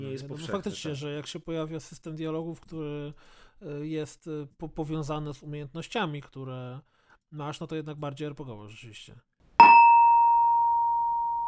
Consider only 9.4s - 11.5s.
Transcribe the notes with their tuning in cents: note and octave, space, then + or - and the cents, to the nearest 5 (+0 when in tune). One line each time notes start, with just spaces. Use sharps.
A#5 +5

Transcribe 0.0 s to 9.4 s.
Nie jest No faktycznie, tak. że jak się pojawia system dialogów, który y, jest po, powiązany z umiejętnościami, które masz, no to jednak bardziej RPGowo rzeczywiście.